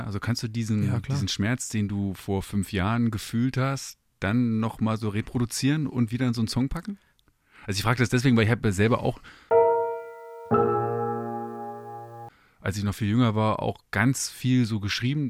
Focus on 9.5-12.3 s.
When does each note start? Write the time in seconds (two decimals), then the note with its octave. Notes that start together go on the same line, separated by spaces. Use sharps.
9.51 A#4 E5
10.51 A#2 G#4 E6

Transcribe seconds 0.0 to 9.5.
Also kannst du diesen, Ja, diesen Schmerz, den du vor fünf Jahren gefühlt hast, dann nochmal so reproduzieren und wieder in so einen Song packen? Also ich frage das deswegen, weil ich habe ja selber auch,